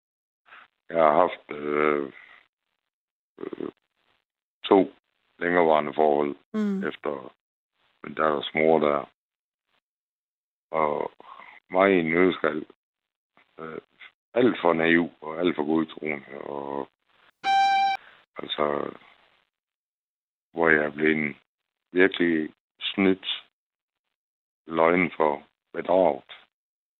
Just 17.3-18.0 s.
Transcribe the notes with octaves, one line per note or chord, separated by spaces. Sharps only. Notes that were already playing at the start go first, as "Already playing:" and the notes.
G5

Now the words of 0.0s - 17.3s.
Jeg har haft øh, øh, to længerevarende forhold mm. efter min datters mor der. Og mig i en nødskal. Øh, alt for naiv og alt for godtroende. Og